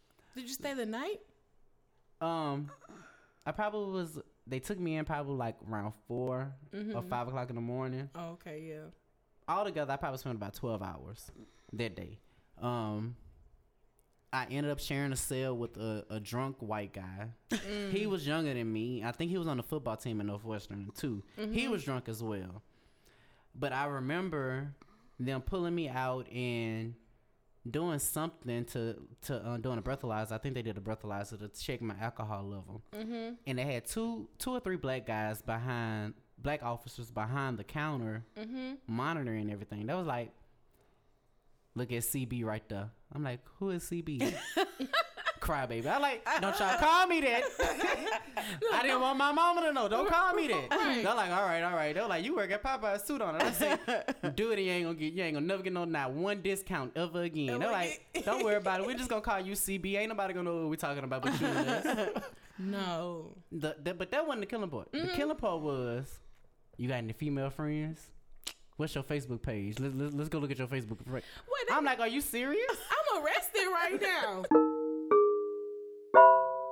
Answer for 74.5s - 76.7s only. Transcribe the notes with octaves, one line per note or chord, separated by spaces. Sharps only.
D#4 A#4
G#4
G4 C5 E5 B5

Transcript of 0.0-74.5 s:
Did you stay the night? Um, I probably was. They took me in probably like around 4 or five o'clock in the morning. Oh, okay. Yeah. All Altogether, I probably spent about twelve hours that day. Um, I ended up sharing a cell with a, a drunk white guy. He was younger than me. I think he was on the football team in Northwestern too. He was drunk as well. But I remember them pulling me out and doing something to to uh, doing a breathalyzer. I think they did a breathalyzer to check my alcohol level. Mm-hmm. And they had two two or three black guys behind black officers behind the counter monitoring everything. That was like, look at CB right there. I'm like, who is CB? Crybaby. I like, don't y'all call me that. I didn't want my mama to know. Don't call me that. They're like, all right, all right. They're like, you work at Popeye's suit on it. I say, do it. You ain't gonna get. You ain't gonna never get no not one discount ever again. They're like, don't worry about it. We're just gonna call you CB. Ain't nobody gonna know what we're talking about but you and us. No. The, the, but that wasn't the killing part. The killing part was, you got any female friends? What's your Facebook page? Let's, let's, let's go look at your Facebook. Wait, I'm like, are you serious? I'm arrested right now.